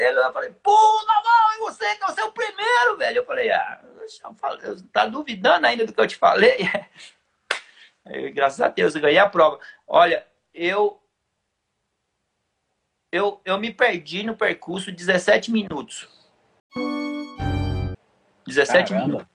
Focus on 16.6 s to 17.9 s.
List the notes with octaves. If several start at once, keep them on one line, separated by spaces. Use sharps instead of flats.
B3 D4 C#6
F#1 C2 F#2 D4 G5